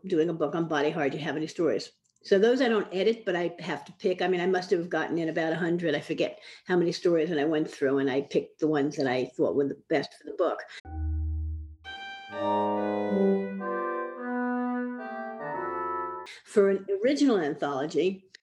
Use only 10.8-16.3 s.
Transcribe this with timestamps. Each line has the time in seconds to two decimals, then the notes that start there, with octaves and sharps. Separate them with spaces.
10.85 D#2
11.84 G5
12.31 G#2 D5 A#5
12.74 B4
13.08 G3
13.59 B3 F4 G4 C5 D5
14.17 B3
14.98 A3 A#3 G4
15.39 D3 D#3 B3 A5 A#5
15.53 F2 F#4 A5 B5 E6